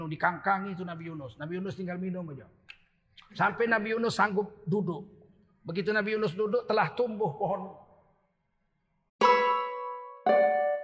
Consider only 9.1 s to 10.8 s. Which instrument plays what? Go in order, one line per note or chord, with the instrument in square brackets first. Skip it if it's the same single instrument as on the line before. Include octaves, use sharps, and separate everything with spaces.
[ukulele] B4 [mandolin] C#5 B5 E6
[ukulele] D5 F#5